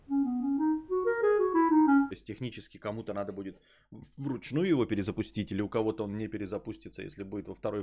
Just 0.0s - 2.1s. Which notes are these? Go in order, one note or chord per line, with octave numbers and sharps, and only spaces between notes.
C#4
B3
C#4
D#4
F#4
A#4
G#4
F#4
E4
D#4
C#4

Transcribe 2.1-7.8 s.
есть технически кому-то надо будет вручную его перезапустить, или у кого-то он не перезапустится, если будет во второй